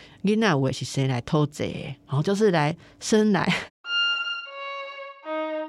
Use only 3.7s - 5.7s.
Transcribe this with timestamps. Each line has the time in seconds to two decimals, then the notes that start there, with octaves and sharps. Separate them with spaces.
3.87 F6
4.49 C#5
5.24 D#4